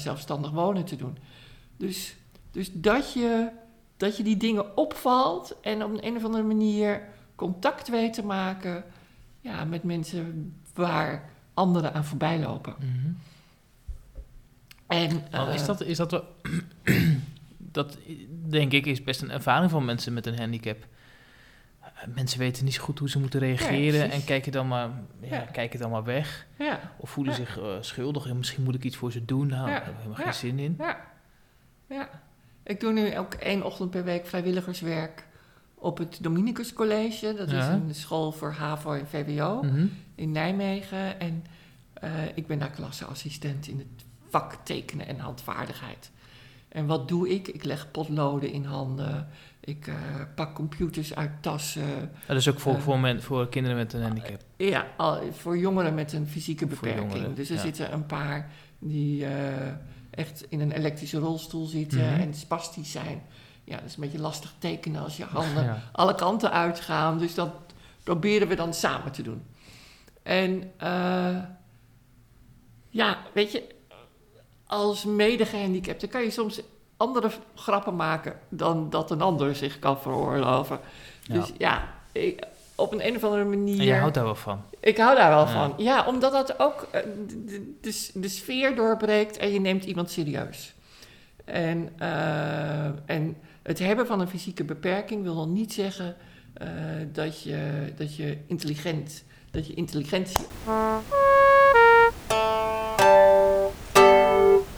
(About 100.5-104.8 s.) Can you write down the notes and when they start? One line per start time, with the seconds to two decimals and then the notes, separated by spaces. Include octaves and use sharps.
100.67 A3
101.13 C#5
101.74 A#4
102.30 A3
102.99 G3 A5
103.95 G3 B3 A4